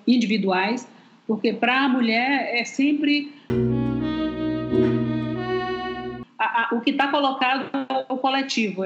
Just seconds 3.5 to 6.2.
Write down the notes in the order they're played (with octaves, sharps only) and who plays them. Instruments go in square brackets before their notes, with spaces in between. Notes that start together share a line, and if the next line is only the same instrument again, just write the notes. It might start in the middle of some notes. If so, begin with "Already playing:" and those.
Already playing: [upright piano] B1 B2 F#3 A#3
[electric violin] C#4
D#4
D#4
[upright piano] B2 A#3 E4 [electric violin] D#4
[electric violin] D#4
F#4